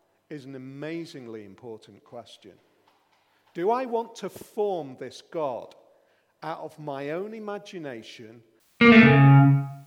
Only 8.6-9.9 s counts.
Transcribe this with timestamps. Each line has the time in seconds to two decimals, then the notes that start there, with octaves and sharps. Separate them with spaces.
8.81 A#3
8.92 A3
9.03 C#3